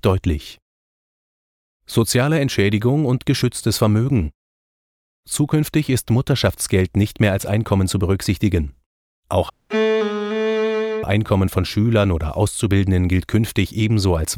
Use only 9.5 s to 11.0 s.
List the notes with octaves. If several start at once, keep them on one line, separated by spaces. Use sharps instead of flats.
A3
G#3
A3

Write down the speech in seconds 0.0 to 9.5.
deutlich. Soziale Entschädigung und geschütztes Vermögen Zukünftig ist Mutterschaftsgeld nicht mehr als Einkommen zu berücksichtigen. Auch